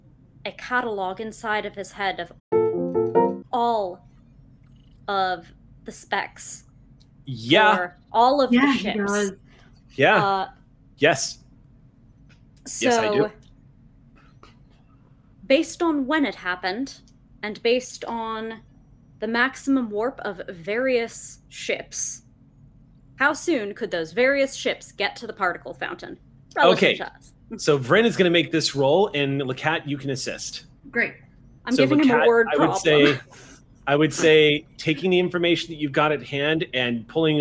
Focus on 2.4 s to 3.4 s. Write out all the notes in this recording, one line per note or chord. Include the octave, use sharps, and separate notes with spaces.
A#2 A4
F3 C4
A#2 A4
G3 C4 F4 A#4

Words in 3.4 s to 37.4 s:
all of the specs Yeah. for all of Yeah, the he ships. Yeah. Uh, yes. So, Yes, I do. based on when it happened, and based on the maximum warp of various ships, how soon could those various ships get to the particle fountain? Relative Okay. to us. So Vren is going to make this roll, and Lacat, you can assist. Great. I'm so giving him Lacat, a word I problem. would say, I would say, taking the information that you've got at hand and pulling